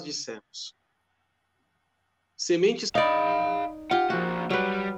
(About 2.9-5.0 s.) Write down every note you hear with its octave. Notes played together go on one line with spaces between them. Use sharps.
D#4 D5 F5 B5
F4 G4 F#5
F3 A#3 F#4
F#3 G3 B4